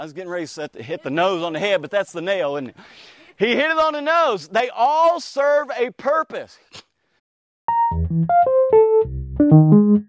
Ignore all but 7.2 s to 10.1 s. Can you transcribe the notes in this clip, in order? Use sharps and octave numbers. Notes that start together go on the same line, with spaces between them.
A#5
E2
E3
F5
C5
A4
C2
D4
D#3
G#3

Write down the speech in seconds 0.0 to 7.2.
I was getting ready to hit the nose on the head, but that's the nail, isn't it? He hit it on the nose. They all serve a purpose.